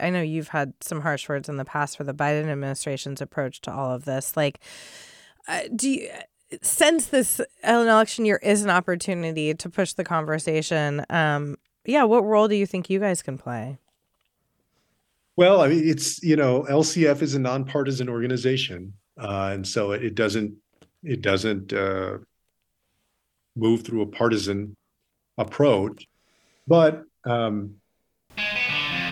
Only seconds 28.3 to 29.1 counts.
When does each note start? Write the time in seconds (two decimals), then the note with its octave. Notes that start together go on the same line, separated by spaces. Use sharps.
28.39 G#3
28.56 B3
28.70 D3
28.92 F2